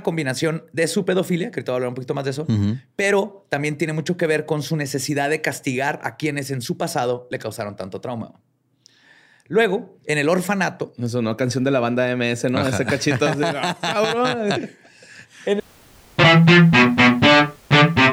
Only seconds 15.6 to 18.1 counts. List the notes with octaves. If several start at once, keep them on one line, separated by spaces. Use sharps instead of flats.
F3
E3
F3
B2
B2
D3
D3
C3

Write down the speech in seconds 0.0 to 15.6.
combinación de su pedofilia, que ahorita voy a hablar un poquito más de eso, pero también tiene mucho que ver con su necesidad de castigar a quienes en su pasado le causaron tanto trauma. Luego, en el orfanato, Me sonó canción de la banda MS, ¿no? Ese cachito. así, "Ah, cabrón. En